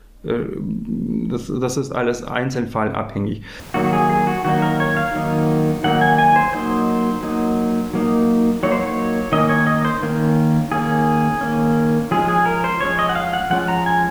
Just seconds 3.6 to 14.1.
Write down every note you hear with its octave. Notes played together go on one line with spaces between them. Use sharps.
D#3 F#3 A#3 D#4 F#4
F#4
G#4
G#4
F#4
D#3 F#3 A#3 D#4 F#4
A#4
C#5
F5
D#3 F#3 A#3 D#4
D#3 F#3 A#3 D#4 F#5
G#5
G#5
C5
F#3 A#3 D#4 C5
F#3 A#3 D#4
F#3 A#3 D#4
F#3 A#3 D#4 C#5
C5
C#5
D#3 A#3 C#4 D#5
C#5
D#5
C5
D#3 A#3 C#4
D#3 A#3 C#4 G#4
D#3 A#3 C#4
F3 G#3 C#4 G#4
G#4
A#4
C5
F3 G#3 C#4 C#5
D#5
F#5
F5
F#5
F3 G#3 C#4 F#5
A#5
G#5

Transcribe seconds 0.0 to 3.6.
das, das ist alles einzelfallabhängig.